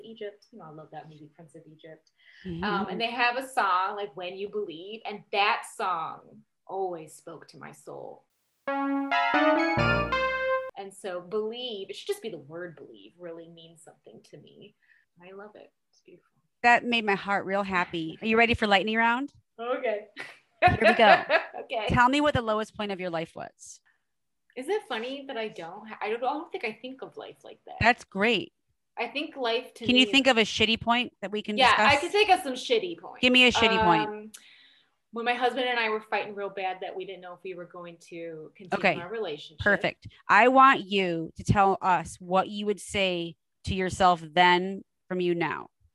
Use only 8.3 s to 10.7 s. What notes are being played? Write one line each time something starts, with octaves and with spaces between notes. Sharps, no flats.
C#4
F5 G#5 A#5 B5 E6
D4 D#4 D#5 F#5 A5
E4 G#5 C#7
A#1 D#3 D5 F6 D#7
C5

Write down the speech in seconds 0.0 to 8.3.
of Egypt, you know, I love that movie, Prince of Egypt. Um, and they have a song like When You Believe, and that song always spoke to my soul.